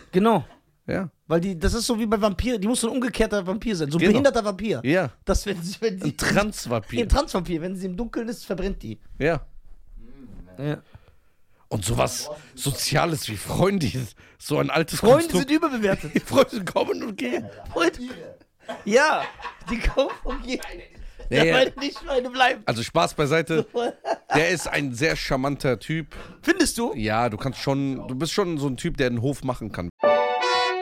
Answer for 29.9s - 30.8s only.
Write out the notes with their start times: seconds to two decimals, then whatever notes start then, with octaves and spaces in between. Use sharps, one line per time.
30.03 B4 D5 F#5 A5
30.41 F4 F#4 B4